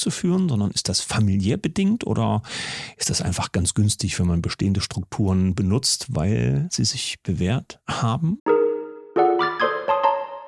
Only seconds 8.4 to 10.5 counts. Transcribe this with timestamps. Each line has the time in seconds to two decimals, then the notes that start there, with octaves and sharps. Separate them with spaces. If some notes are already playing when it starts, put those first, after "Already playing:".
8.46 D#4 G#4 A#4
9.16 F4 G#4 A4 D5 F#5
9.39 B5 D6 F6 A6
9.60 A4 C5 D5 C6 D#6 G#6
9.88 C#5 A5 C6 D#6
10.03 C#5 A5 A#5 C6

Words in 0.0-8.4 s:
zu führen, sondern ist das familiär bedingt oder ist das einfach ganz günstig, wenn man bestehende Strukturen benutzt, weil sie sich bewährt haben